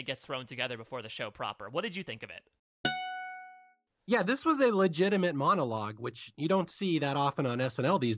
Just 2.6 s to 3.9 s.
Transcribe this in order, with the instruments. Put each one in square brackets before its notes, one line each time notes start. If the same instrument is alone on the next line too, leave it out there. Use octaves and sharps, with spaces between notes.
[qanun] F#5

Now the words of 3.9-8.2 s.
Yeah, this was a legitimate monologue, which you don't see that often on SNL these